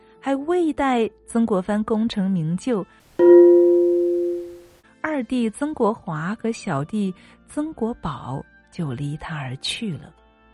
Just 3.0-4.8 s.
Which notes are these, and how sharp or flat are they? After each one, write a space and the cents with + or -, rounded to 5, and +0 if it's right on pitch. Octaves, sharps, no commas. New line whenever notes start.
F4 +0 C5 -15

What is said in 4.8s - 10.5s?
二弟曾国华和小弟曾国宝就离他而去了。